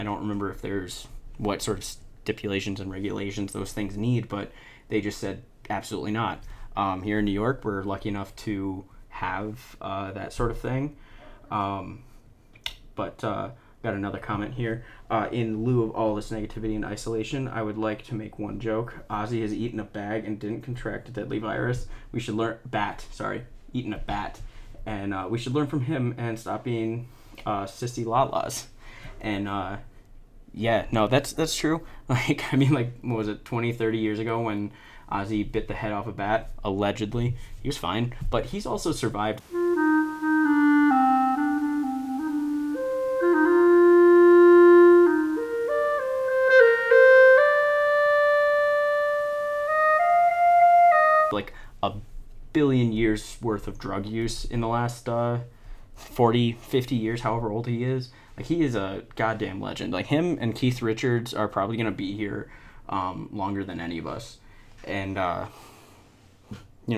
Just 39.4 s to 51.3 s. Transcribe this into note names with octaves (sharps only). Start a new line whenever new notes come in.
F4
D#4
D#4
D4
C4
D4
D4
C4
C4
D#4
D4
C5
F4
D#4
F4
D#4
A#4
D5
C5
C5
C5
A#4
C5
D5
D#5
F5
F5
F5
D#5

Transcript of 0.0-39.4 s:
don't remember if there's what sort of stipulations and regulations those things need, but they just said absolutely not. Um, here in New York, we're lucky enough to have uh, that sort of thing. Um, but uh, got another comment here. Uh, in lieu of all this negativity and isolation, I would like to make one joke. Ozzy has eaten a bag and didn't contract a deadly virus. We should learn bat. Sorry, eaten a bat, and uh, we should learn from him and stop being uh, sissy lalas. And uh, yeah, no, that's that's true. Like I mean, like what was it, 20, 30 years ago when Ozzy bit the head off a bat allegedly, he was fine, but he's also survived